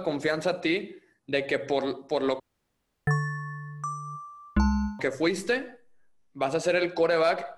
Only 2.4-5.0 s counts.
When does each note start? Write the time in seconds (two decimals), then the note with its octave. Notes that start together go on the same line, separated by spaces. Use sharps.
3.07 D3 C#6 A6
3.84 D6
4.56 C2 G#3 A5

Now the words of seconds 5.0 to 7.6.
que fuiste, vas a ser el coreback